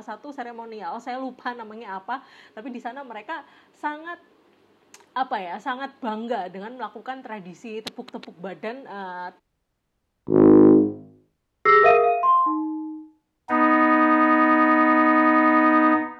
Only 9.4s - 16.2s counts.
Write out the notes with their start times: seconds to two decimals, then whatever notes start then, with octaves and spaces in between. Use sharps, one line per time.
10.29 G#1
11.65 G4 G#4 E6 A#6 C7
11.82 G#4 A#4 E5 F5 D#7
12.04 F5
12.23 C6
12.46 D#4
13.49 B3 D#4